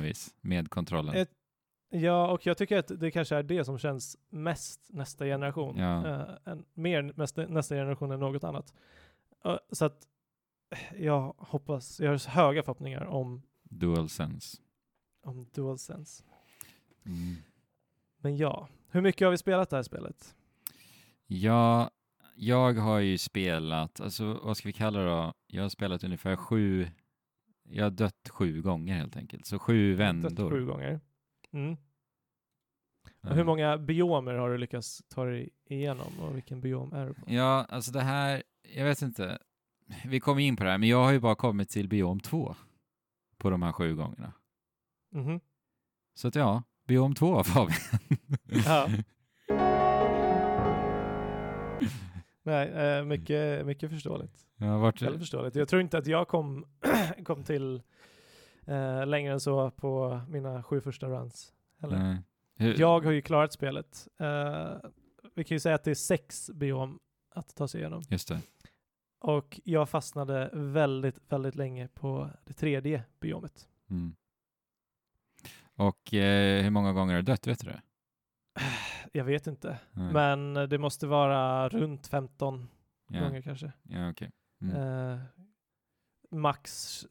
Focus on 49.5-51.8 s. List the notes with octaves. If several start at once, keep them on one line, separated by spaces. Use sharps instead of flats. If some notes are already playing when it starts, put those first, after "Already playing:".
Already playing: C#2 C#3 G#3 C#4 G#4 A#4 D#5
F#4
G#3
F#4
A#3 G#4
G#4
F#4
F#3
G#4
G#1
G#4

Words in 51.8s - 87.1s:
Nej, eh, mycket, mycket förståeligt. Jag har varit, Väldigt förståeligt. Jag tror inte att jag kom, kom till eh, längre än så på mina sju första runs. Eller? Hur, Jag har ju klarat spelet. Eh, vi kan ju säga att det är sex biom att ta sig igenom. Just det. Och jag fastnade väldigt, väldigt länge på det tredje biomet. Mm. Och eh, hur många gånger har du dött, vet du det? Jag vet inte, Nej. men det måste vara runt 15 ja. gånger kanske. Ja, okej. Mm. Eh, max